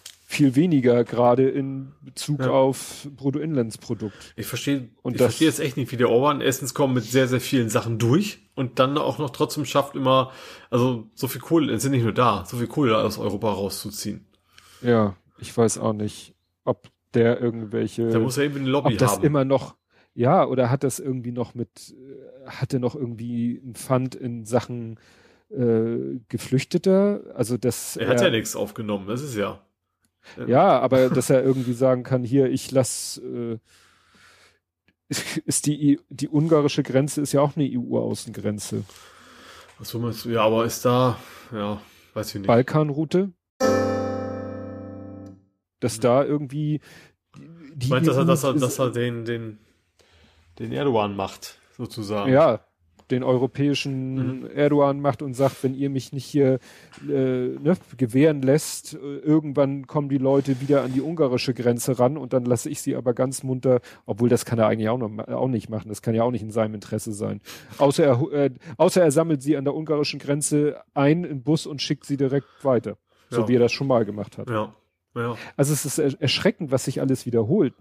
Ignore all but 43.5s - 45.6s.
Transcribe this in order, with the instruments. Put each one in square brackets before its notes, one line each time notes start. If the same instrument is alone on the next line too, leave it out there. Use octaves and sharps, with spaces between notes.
[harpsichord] G2 A3 C4